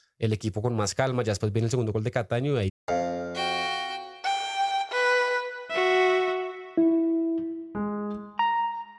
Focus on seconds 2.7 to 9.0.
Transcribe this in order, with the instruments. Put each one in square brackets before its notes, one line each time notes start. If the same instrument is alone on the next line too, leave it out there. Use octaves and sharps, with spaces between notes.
[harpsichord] F2 [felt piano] F5
[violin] F#4 G5
[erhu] G5
B4
[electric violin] F#4 E5
[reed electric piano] E4
[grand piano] G#3
[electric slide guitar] A#5